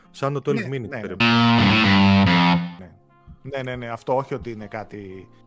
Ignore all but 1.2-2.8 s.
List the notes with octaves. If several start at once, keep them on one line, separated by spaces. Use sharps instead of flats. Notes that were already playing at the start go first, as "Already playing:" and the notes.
Already playing: A#2
G2
A2
G2
F2